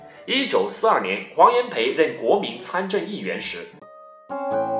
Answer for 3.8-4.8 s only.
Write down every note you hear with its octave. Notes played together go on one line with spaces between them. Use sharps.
D#5
C4 C#4 C5
A2 E3 F#5 G5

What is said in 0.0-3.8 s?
一九四二年，黄炎培任国民参政议员时。